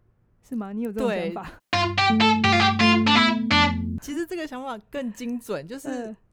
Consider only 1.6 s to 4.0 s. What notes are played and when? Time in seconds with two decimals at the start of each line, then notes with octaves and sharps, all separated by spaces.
1.74 G2 F4
1.98 G4
2.10 A3
2.21 A4
2.44 G2 G4
2.53 F4
2.60 G4
2.80 A3 F4
3.07 D4
3.15 B3 E4
3.51 F2 D4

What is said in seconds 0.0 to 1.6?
是吗？你有这种想法？